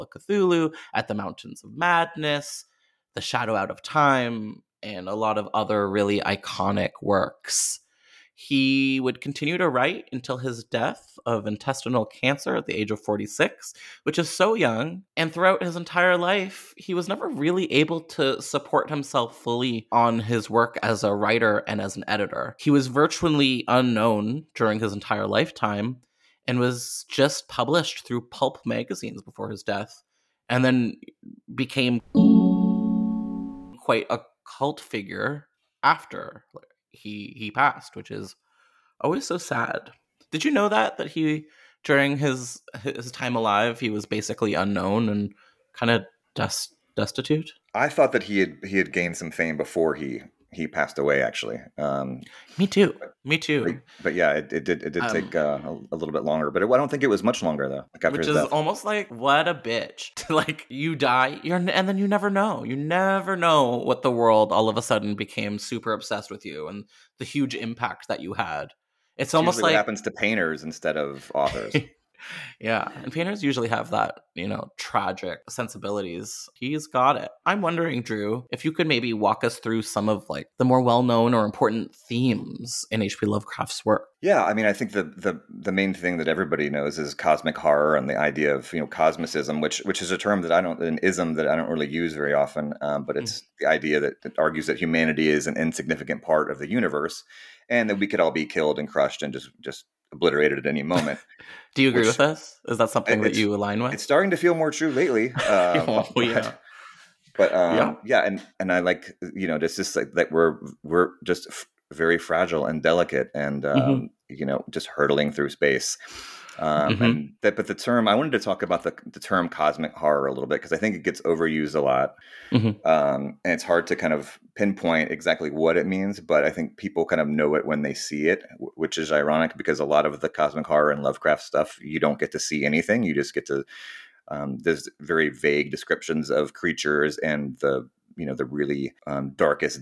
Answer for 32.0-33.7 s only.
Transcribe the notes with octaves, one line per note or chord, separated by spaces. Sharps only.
F#3 A3 C#4